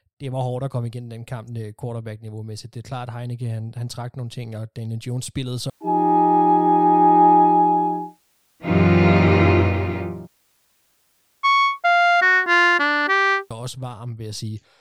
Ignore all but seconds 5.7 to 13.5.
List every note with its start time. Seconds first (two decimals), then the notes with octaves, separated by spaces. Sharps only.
5.83 F3 D#4 G4 G#5
8.66 F#2 A#2 E3 D#4 F4 G4
11.44 C#6
11.84 F5
12.21 F#4
12.47 F4
12.79 D4
13.08 G4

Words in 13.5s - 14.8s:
også varm, vil jeg sige,